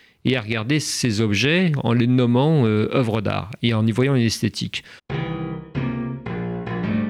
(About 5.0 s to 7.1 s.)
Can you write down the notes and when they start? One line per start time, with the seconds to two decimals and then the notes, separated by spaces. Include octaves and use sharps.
5.09 C2 D#3 E3
5.74 C#2 C3 A#3
6.26 A#1
6.66 A#1
6.82 D2 G#2 G3 A3